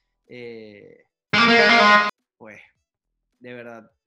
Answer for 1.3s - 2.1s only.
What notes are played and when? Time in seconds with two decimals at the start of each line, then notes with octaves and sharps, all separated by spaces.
1.34 G#3
1.38 A#3
1.48 A#3
1.59 G#3
1.69 A#3
1.80 G#3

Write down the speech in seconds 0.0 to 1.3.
Eh,